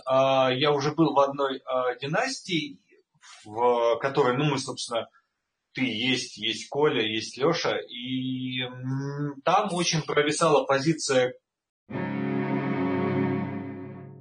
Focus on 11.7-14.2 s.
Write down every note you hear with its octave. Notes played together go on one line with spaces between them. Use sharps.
G#2 C#3 F#3